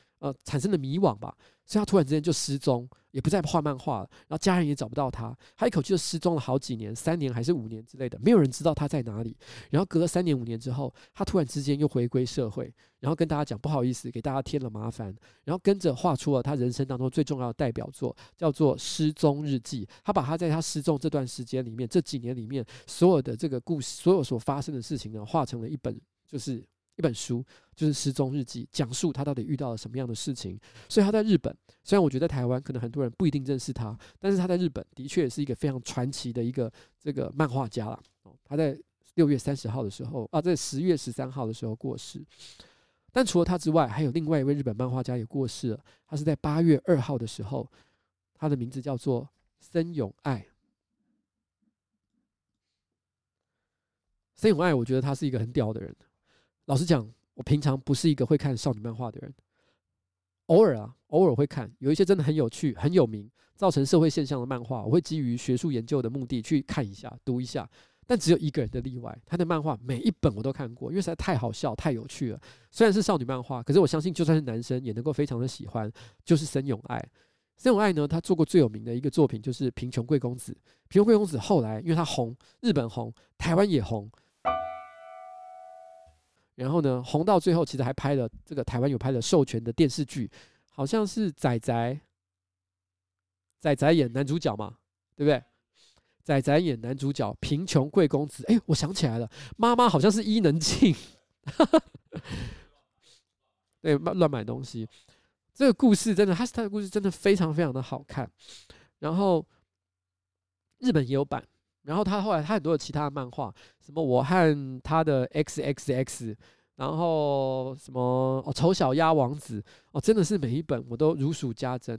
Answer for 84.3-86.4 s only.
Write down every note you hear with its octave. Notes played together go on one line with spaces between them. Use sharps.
E5 F#5 D6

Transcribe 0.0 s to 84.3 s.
呃，产生的迷惘吧，所以他突然之间就失踪，也不再画漫画了，然后家人也找不到他，他一口气就失踪了好几年，三年还是五年之类的，没有人知道他在哪里。然后隔了三年五年之后，他突然之间又回归社会，然后跟大家讲不好意思，给大家添了麻烦，然后跟着画出了他人生当中最重要的代表作，叫做《失踪日记》。他把他在他失踪这段时间里面，这几年里面所有的这个故事，所有所发生的事情呢，画成了一本，就是。一本书就是《失踪日记》，讲述他到底遇到了什么样的事情。所以他在日本，虽然我觉得台湾可能很多人不一定认识他，但是他在日本的确是一个非常传奇的一个这个漫画家了。他在六月三十号的时候啊，在十月十三号的时候过世。但除了他之外，还有另外一位日本漫画家也过世了。他是在八月二号的时候，他的名字叫做森永爱。森永爱，我觉得他是一个很屌的人。老实讲，我平常不是一个会看少女漫画的人，偶尔啊，偶尔会看，有一些真的很有趣、很有名、造成社会现象的漫画，我会基于学术研究的目的去看一下、读一下。但只有一个人的例外，他的漫画每一本我都看过，因为实在太好笑、太有趣了。虽然是少女漫画，可是我相信就算是男生也能够非常的喜欢。就是森永爱，森永爱呢，他做过最有名的一个作品就是《贫穷贵公子》。贫穷贵公子后来因为他红，日本红，台湾也红。